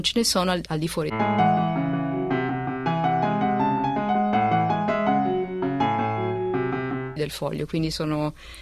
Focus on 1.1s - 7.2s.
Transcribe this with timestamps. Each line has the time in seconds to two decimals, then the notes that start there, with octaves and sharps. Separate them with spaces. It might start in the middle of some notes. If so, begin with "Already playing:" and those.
Already playing: A2
1.19 G#3 G#5
1.38 E3 F#5
1.57 E3
1.76 C#3
1.93 E3
2.12 F#3
2.31 C3
2.49 C3
2.67 C3
2.86 E3 G#5
3.04 C3 F#5
3.22 G#3 G#5
3.41 C3 F#5
3.59 C#3 A5
3.78 C#3
3.84 G#5
3.96 G#3
4.09 F#5
4.14 G#3
4.33 A2 F#5
4.51 E3 F#5
4.69 G#3 G#5
4.88 G#3 E5
5.06 C#3 F#5
5.25 F#3
5.44 F#3
5.62 C#3
5.80 A2 G#5
5.99 A2
6.17 F#3
6.35 F#3
6.54 C3
6.72 C3
6.91 C3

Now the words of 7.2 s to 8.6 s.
del foglio, quindi sono,